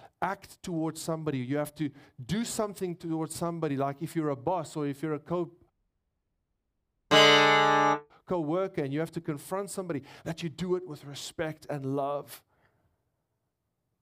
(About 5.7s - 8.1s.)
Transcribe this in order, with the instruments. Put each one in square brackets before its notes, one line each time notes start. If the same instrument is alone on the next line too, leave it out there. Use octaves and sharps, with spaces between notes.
[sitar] D3 G#3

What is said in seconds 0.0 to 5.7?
act towards somebody, you have to do something towards somebody, like if you're a boss or if you're a co